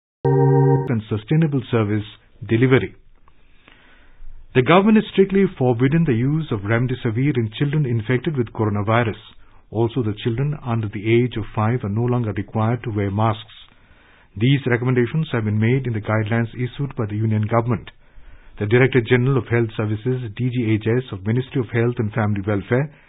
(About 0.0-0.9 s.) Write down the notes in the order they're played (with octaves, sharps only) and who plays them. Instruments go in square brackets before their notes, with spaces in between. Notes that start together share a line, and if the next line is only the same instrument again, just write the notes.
[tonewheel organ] C#3 G4 A#4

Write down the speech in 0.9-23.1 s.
and sustainable service delivery. The government has strictly forbidden the use of remdesivir in children infected with coronavirus. Also, the children under the age of 5 are no longer required to wear masks. These recommendations have been made in the guidelines issued by the Union Government. The Director General of Health Services, DGHS of Ministry of Health and Family Welfare,